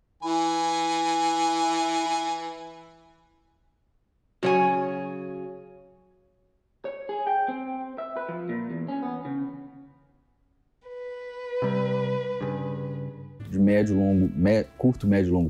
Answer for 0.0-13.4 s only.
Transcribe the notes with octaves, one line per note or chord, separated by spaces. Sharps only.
E3 E4 G#5
C#3 F#3 F#4 C#5 G#5
C#5
G#4
G5
C4
E5
B4
F3
A#2
E2
C#4
B3
C#3
B4
C3 G3
G2 C#3